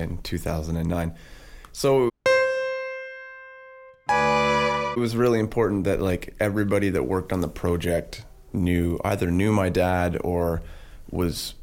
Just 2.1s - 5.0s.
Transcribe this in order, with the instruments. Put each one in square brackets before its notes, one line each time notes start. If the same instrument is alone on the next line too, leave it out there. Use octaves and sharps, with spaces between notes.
[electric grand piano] C5
[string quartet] D2 B4 D5 [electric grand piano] G#5